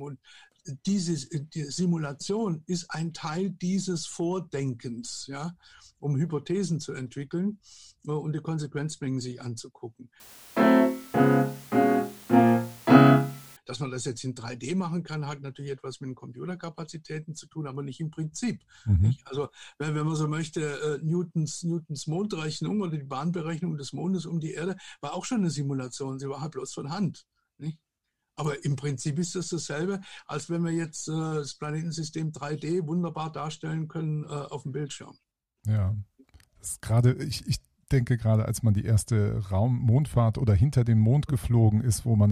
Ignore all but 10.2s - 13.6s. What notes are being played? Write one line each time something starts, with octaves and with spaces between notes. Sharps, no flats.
F#3 A3 C4 E4
C#3 F3 G#3 B3
B2 G#3 C#4 F4
A#2 F3 A#3
C#3 E3 G#3 B3 E4